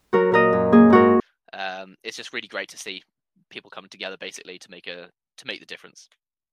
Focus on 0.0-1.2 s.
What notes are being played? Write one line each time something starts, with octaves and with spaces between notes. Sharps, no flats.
F#3 F#4 A#4
A#2 A#4 D#5
F#2
A#3 G#4
G#2 F#4 A#4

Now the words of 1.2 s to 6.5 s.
Um, it's just really great to see people coming together, basically, to make a to make the difference.